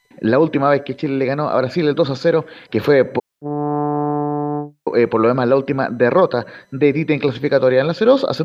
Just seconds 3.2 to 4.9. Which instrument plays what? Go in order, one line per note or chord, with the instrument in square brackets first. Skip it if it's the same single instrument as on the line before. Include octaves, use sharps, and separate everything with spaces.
[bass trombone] D3